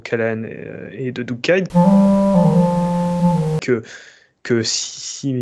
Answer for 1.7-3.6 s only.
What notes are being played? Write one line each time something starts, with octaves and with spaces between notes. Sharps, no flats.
F3
G3
F3
D#3
F3
F3
D#3